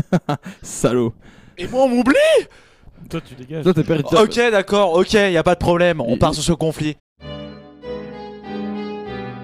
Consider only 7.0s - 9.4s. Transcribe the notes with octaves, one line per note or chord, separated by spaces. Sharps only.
D2 D3 G#3 B3 D5
C2 C3 D#3 G#3 B3 B4
G#4
F2 D3 G#3 B3 G4
G#4
C2 B2 G3 B3 G4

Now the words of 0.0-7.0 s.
Salaud. Et moi, on m'oublie Toi, tu dégages. Toi, t'es perdu. Ok, d'accord, ok, y a pas de problème, on part sur ce conflit.